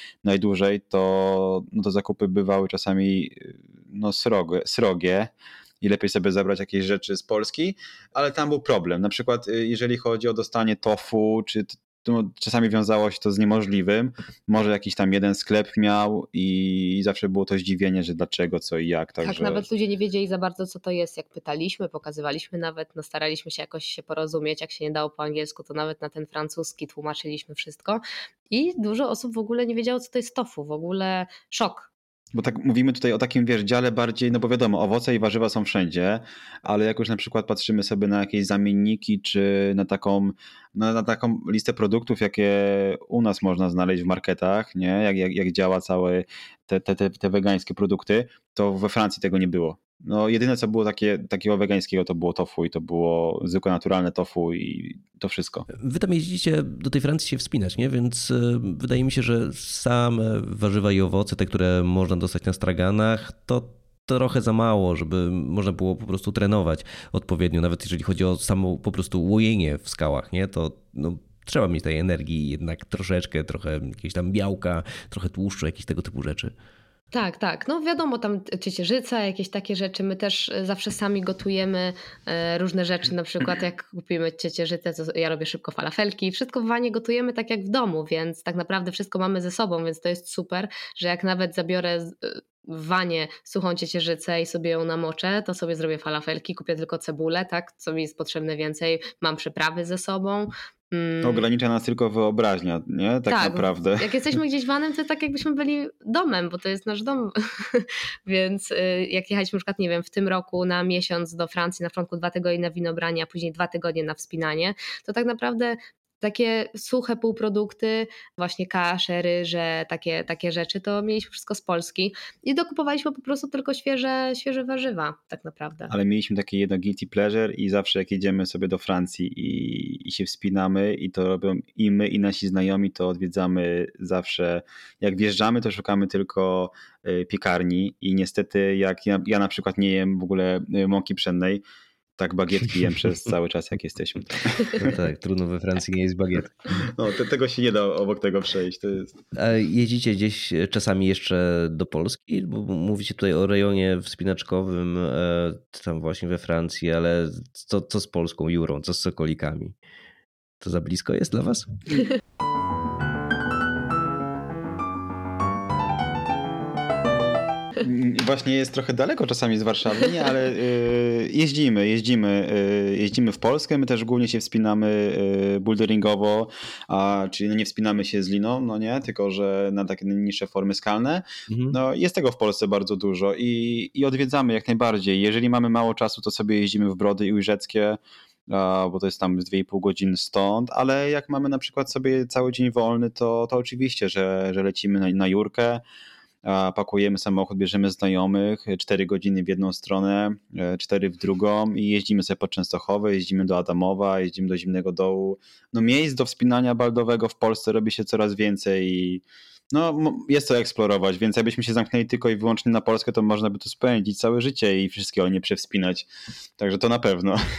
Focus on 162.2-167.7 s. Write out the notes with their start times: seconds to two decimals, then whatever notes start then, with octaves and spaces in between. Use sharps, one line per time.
162.40 D3 B5
162.55 F#2
162.70 E2
162.84 B2
162.99 D2 F#6
163.15 D3
163.30 B2 G6
163.40 F#6
163.46 E2
163.51 E6
163.60 B2 F#6
163.75 C#2
163.89 E3 E6
164.05 C#3
164.20 C#3
164.34 C#2
164.50 E3
164.64 F#2
164.79 F#2 D6
164.95 F#2
165.10 F#2
165.25 F#2
165.40 G2 C#6
165.55 G2
165.69 D2 B5
165.79 A5
165.84 D2
165.89 G5
165.99 E2 F#5
166.15 E2 A5
166.26 A5
166.29 C#3 G5
166.44 E3
166.60 D3
166.74 D3 F#5
166.89 C#2 E5
167.04 B2 D5
167.19 E3 D5
167.34 E3 E5
167.48 G5